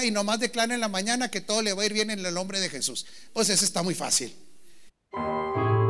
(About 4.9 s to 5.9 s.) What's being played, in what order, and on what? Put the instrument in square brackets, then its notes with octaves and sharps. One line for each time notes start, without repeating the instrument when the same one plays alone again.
[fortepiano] D#2 B5 [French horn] G4 [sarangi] C6
[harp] A2 C#4 B6 [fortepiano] E4 G#4